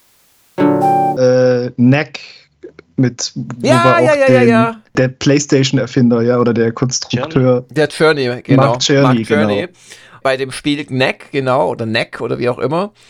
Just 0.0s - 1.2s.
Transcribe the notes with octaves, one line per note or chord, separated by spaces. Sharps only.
A#2 D3 F#3
G5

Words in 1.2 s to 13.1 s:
äh, Neck mit ja, ja, ja, den, ja, der PlayStation-Erfinder, ja, oder der Konstrukteur. Der Journey, genau. Mark Journey, Mark Journey. Genau bei dem Spiel Neck, genau, oder Neck oder wie auch immer.